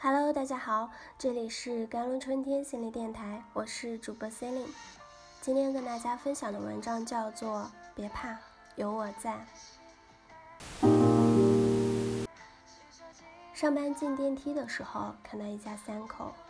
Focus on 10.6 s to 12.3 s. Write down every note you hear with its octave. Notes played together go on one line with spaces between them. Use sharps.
A#2 D#4 G4
A#2
A#3
G3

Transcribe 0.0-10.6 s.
Hello，大家好，这里是甘露春天心理电台，我是主播 Celine。今天跟大家分享的文章叫做《别怕，有我在》。